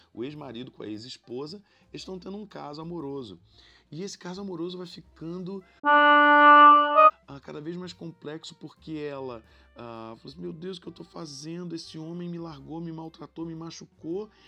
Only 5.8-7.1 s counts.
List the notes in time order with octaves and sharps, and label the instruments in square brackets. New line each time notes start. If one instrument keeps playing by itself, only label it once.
[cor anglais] D4
D#5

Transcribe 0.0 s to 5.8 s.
O ex-marido com a ex-esposa estão tendo um caso amoroso. E esse caso amoroso vai ficando